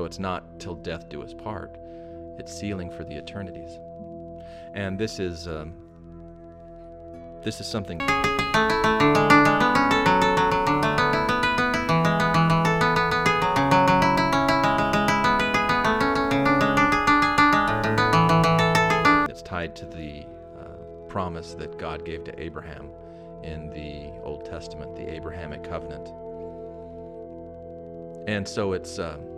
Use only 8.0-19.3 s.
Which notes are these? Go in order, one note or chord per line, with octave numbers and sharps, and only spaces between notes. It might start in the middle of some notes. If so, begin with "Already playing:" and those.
Already playing: C#4 C#5
G#4
G#4
G#4
A3
E4
A3
D3
G#3
D4
G#3
B3
C#4
A4
F#3
A4
F#3
F#3
D3
A3
B3
E4
B3
B4
B3
E4
E3
G#3
B3
E3
E3
A4
B3
B3
B3
G#4
F#3
C#3
F#3
F#3
E4
E4
C#4
E4
G#3
G#3
G#3
E4
B3
B4
G#4
B3
A3
C#4
C#4
C#3
D4
G#3
D4
G#4
D4
G#4
D4
G#3
A2
A2
B3
E3
E3
E3
A4
A4
G#4
D4